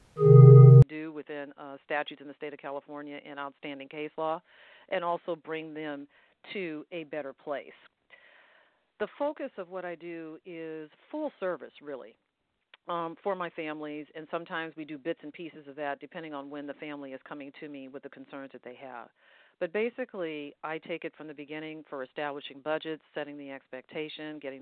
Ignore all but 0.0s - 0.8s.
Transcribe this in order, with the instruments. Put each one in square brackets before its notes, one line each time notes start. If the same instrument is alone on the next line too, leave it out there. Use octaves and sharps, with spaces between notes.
[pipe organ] C3 D#3 G#4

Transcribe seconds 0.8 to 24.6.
do within uh, statutes in the state of California and outstanding case law, and also bring them to a better place. The focus of what I do is full service, really um, for my families, and sometimes we do bits and pieces of that depending on when the family is coming to me with the concerns that they have. But basically, I take it from the beginning for establishing budgets, setting the expectation, getting